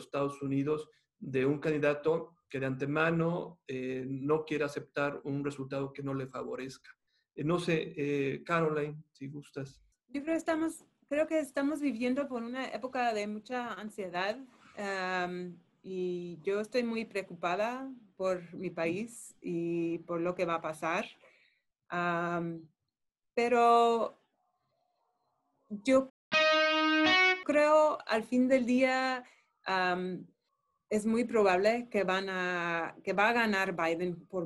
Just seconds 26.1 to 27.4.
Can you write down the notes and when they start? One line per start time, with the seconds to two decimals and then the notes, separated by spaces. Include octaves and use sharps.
26.33 D#4
27.06 F#4